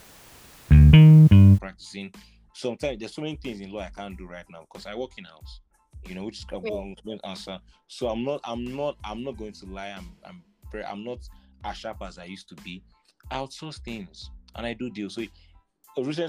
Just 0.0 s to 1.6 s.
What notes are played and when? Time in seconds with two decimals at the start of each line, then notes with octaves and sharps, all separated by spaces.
0.71 D2
0.93 D#3
1.31 G2